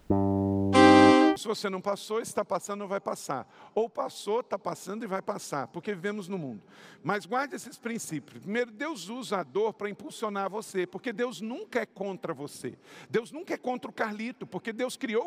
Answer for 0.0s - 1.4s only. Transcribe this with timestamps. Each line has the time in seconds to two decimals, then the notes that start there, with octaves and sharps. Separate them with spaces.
0.10 G2
0.74 C4 D#4 G4